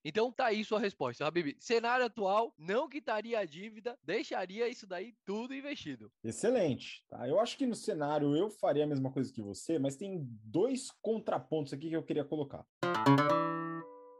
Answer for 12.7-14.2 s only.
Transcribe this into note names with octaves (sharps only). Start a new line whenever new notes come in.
F3
A2
C#3
D3
E3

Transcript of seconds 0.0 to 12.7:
Então, tá aí sua resposta, Habib. Cenário atual, não quitaria a dívida, deixaria isso daí tudo investido. Excelente excelente. Tá? Eu acho que no cenário eu faria a mesma coisa que você, mas tem dois contrapontos aqui que eu queria colocar.